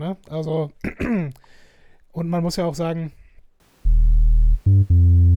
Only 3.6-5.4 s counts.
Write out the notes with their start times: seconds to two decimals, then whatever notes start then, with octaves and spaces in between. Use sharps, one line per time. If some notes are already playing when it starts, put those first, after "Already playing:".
3.85 D#1
4.66 G2
4.90 F2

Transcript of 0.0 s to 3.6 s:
Ne? Also, und man muss ja auch sagen,